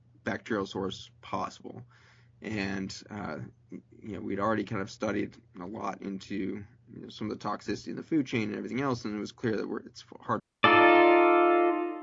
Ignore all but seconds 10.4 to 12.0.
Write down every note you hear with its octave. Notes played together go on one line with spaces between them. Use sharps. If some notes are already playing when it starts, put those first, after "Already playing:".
D#4 F4 A4 D5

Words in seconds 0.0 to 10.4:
bacterial source possible. And uh, you know, we'd already kind of studied a lot into you know, some of the toxicity in the food chain and everything else, and it was clear that it's hard